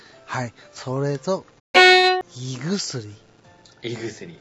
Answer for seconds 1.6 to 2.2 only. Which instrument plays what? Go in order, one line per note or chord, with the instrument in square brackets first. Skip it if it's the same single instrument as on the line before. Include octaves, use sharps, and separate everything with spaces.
[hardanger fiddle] F#4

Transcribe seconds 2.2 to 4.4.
胃薬。胃薬。